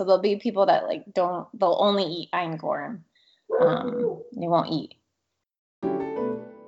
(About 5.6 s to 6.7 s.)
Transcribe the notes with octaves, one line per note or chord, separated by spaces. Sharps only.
D3 F#3 C#4 E4 G4
A4
B2 A3 D4 B4